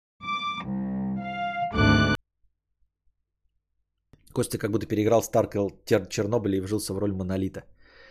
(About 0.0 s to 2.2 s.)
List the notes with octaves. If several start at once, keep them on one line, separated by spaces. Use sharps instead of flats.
D6
C2
F5
G#1 D2 A3 D6 F#6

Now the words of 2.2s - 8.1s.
Костя как будто переиграл Старкел Чернобыля и вжился в роль монолита.